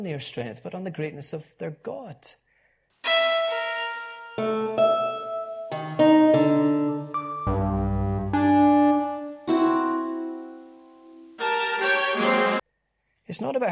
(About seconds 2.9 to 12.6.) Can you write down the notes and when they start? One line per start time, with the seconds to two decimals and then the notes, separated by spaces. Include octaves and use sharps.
3.04 E5
3.48 A#4
4.38 A3
4.78 E5
5.72 D#3
5.99 D#4
6.34 D3
7.14 D6
7.47 B1 G2
8.33 D4 G#5
9.47 C4 E4 F#4
11.40 G4 A#4 A5
11.78 G4 C#5 G5
12.16 F#3 G#3 A#3 C4